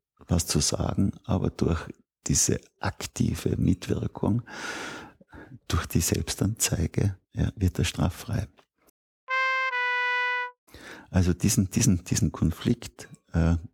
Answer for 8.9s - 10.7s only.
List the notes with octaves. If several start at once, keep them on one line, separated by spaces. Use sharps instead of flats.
C5
B4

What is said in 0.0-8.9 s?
was zu sagen, aber durch diese aktive Mitwirkung, durch die Selbstanzeige, ja, wird er straffrei.